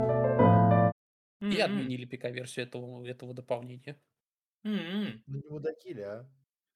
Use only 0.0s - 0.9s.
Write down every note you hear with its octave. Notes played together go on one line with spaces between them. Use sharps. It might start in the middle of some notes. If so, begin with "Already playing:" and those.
Already playing: B2 A3 E5
D5
C5
A2 F3 B3 B4
D5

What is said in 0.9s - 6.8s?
И М-м. отменили ПК-версию этого, этого дополнения. М-м. Ну не мудаки ли, а?